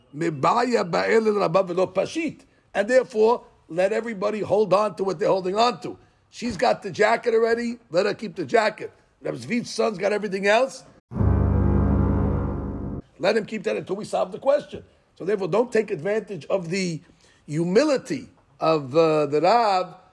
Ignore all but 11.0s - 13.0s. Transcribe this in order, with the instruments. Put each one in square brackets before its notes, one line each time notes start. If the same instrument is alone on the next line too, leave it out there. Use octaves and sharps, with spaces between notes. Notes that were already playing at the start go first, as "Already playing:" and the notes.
[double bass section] G1 C#2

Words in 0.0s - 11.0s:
mebaya ba'el rabba pashit, and therefore let everybody hold on to what they're holding on to. She's got the jacket already. Let her keep the jacket. Ravzvit's son's got everything else.